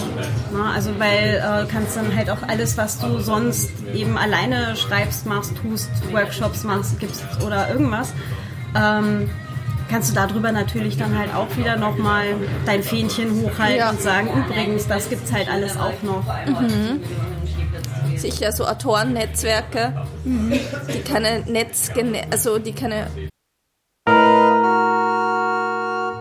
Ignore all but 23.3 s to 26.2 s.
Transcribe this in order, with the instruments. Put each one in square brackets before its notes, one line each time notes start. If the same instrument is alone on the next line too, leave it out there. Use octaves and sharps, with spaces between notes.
[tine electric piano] A2 A#4 A#5 [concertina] B4 D#5 F5
[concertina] F#4 F6